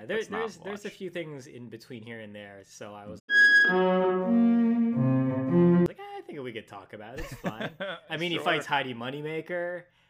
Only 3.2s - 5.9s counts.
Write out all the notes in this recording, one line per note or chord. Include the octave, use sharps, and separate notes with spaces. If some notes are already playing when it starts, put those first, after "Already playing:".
G#6
F#3
A#3
C3
F3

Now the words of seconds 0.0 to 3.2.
There, not there's there's a few things in between here and there, so I was